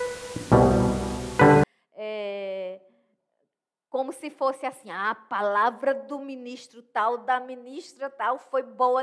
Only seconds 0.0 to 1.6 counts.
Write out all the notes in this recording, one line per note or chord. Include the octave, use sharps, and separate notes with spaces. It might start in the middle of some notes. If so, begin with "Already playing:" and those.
Already playing: B4
C2 B2 G3
D3 G3 B4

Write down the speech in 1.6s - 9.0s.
é, como se fosse assim, ah, a palavra do ministro tal, da ministra tal, foi boa